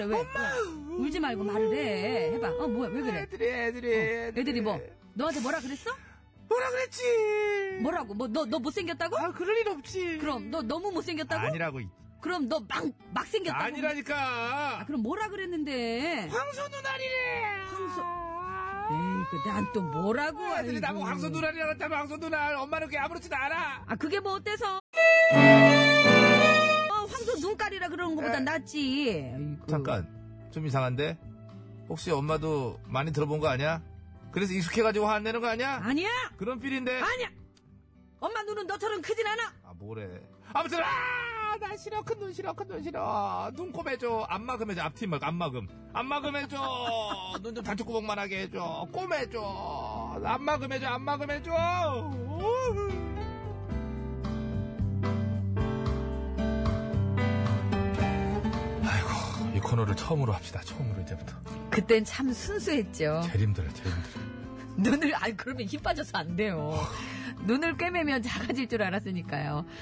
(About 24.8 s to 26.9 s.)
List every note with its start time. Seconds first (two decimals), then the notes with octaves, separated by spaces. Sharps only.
24.96 E5
25.32 C#3 F#3 A#3 D4 E5
25.69 D5
26.04 A#2 F3 G#3 B3
26.40 D#5